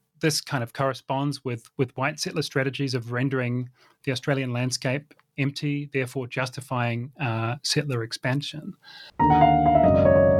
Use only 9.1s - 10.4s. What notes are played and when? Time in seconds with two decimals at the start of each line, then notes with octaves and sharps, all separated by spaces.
9.19 D#2 D3 A#5
9.30 F#5
9.41 F5
9.66 F5
9.75 E5
9.83 G#1 F#2 C#3 D#5
9.94 D5
10.05 C#5
10.16 C#5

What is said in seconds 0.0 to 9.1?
this kind of corresponds with, with white settler strategies of rendering the Australian landscape empty, therefore justifying uh, settler expansion.